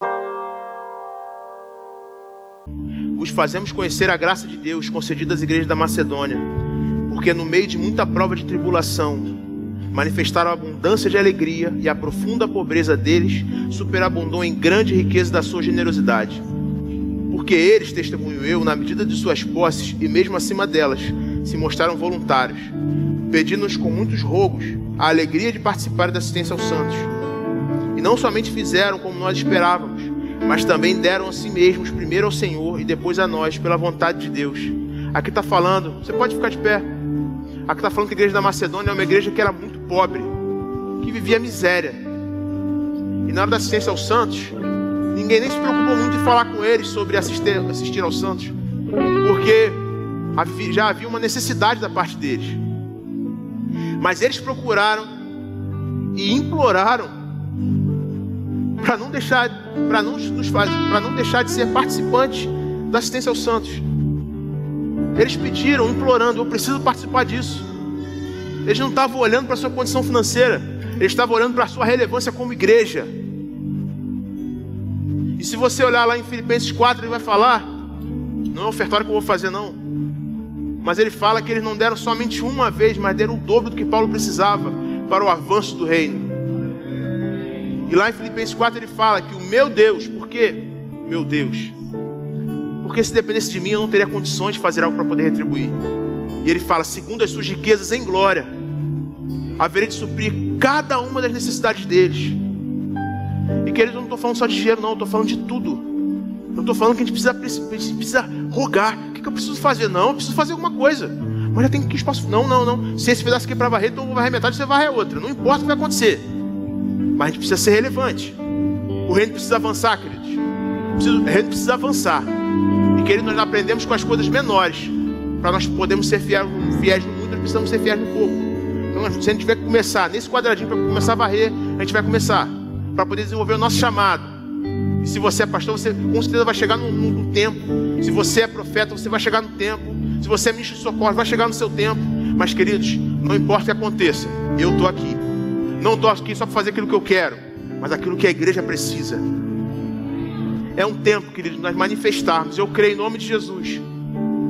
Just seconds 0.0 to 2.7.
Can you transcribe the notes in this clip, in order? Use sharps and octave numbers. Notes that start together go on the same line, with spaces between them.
G3 A#3 C5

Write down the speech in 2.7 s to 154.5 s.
vos fazemos conhecer a graça de Deus concedida às igrejas da Macedônia, porque no meio de muita prova de tribulação, manifestaram a abundância de alegria e a profunda pobreza deles superabundou em grande riqueza da sua generosidade. Porque eles, testemunho eu, na medida de suas posses e mesmo acima delas, se mostraram voluntários, pedindo-nos com muitos rogos a alegria de participar da assistência aos santos. E não somente fizeram como nós esperávamos, mas também deram a si mesmos primeiro ao Senhor e depois a nós, pela vontade de Deus. Aqui está falando, você pode ficar de pé. Aqui está falando que a igreja da Macedônia é uma igreja que era muito pobre, que vivia miséria. E na hora da assistência aos santos, ninguém nem se preocupou muito em falar com eles sobre assistir, assistir aos santos, porque já havia uma necessidade da parte deles. Mas eles procuraram e imploraram para não deixar, para não nos fazer, para não deixar de ser participantes da assistência aos santos. Eles pediram, implorando, eu preciso participar disso. Eles não estavam olhando para a sua condição financeira, eles estavam olhando para a sua relevância como igreja. E se você olhar lá em Filipenses 4, ele vai falar, não é ofertório que eu vou fazer, não. Mas ele fala que eles não deram somente uma vez, mas deram o dobro do que Paulo precisava para o avanço do reino. E lá em Filipenses 4 ele fala que o meu Deus, por quê? Meu Deus. Porque se dependesse de mim, eu não teria condições de fazer algo para poder retribuir. E ele fala, segundo as suas riquezas em glória, haverei de suprir cada uma das necessidades deles. E querido, eu não estou falando só de dinheiro, não, eu estou falando de tudo. Eu estou falando que a gente precisa, precisa rogar. O que, que eu preciso fazer? Não, eu preciso fazer alguma coisa. Mas já tem que espaço. Não, não, não. Se esse pedaço aqui é para varrer, então eu vou varrer metade, você varrer outra. Não importa o que vai acontecer. Mas a gente precisa ser relevante. O reino precisa avançar, queridos. O reino precisa avançar. E querido, nós aprendemos com as coisas menores. Para nós podermos ser fiéis, fiéis no mundo, nós precisamos ser fiéis no pouco. Então, se a gente tiver que começar nesse quadradinho para começar a varrer, a gente vai começar. Para poder desenvolver o nosso chamado. E se você é pastor, você com certeza vai chegar no, no tempo. Se você é profeta, você vai chegar no tempo. Se você é ministro de socorro, vai chegar no seu tempo. Mas, queridos, não importa o que aconteça, eu estou aqui. Não estou aqui só para fazer aquilo que eu quero, mas aquilo que a igreja precisa. É um tempo, queridos, nós manifestarmos. Eu creio em nome de Jesus.